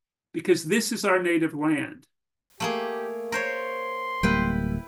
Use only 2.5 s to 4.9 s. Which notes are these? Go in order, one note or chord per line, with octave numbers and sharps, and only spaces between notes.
A3 A#3 G4 G#4
A#4 C5 C#5 C6
D1 G3 A#3 E4 B4 G5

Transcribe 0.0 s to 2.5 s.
because this is our native land.